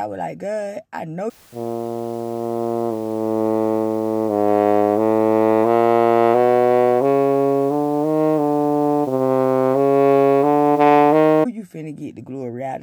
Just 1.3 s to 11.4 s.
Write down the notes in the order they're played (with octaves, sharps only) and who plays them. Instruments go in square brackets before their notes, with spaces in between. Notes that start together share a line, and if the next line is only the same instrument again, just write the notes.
[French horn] A#2
A2
G#2
A2
A#2
B2
C#3
D3
D#3
D3
C3
C#3
D3
D3
D#3